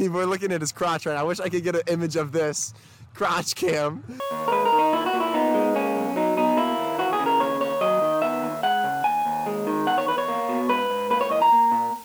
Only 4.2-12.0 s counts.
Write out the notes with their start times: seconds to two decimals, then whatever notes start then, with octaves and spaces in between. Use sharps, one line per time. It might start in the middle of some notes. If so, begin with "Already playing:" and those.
Already playing: C#5
4.31 D#2
4.48 A#4
4.52 G#3 B4
4.65 A#4
4.72 D#3
4.79 D#4
4.93 A#2 E4
5.06 F#4
5.14 A#2
5.20 E4
5.34 B3 D#4
5.54 G#3
5.75 A#3 C#4
5.96 B1
6.16 F#3 D#4
6.37 B2 D#4
6.57 A#3 E4
6.78 D#2
6.98 E3 F#4
7.13 G#4
7.19 C#3
7.26 A#4
7.40 D#2 C#5
7.61 D#2 C#5
7.81 F#3 D#5
8.02 D#3
8.22 B3 E5
8.42 D#2
8.63 G#3 F#5
8.84 C#3
9.04 D#2 G#5
9.25 D#2
9.46 G#3
9.67 D#3
9.86 E2 F#5
9.98 C#5
10.08 E2 B4
10.18 C#5
10.28 A#3
10.49 B2
10.69 G#2 B4
10.90 G#2
11.10 A#3 B4
11.21 C#5
11.31 E3 D#5
11.42 A#5
11.52 A#3
11.72 A#2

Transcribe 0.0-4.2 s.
We're looking at his crotch right now. I wish I could get an image of this crotch cam.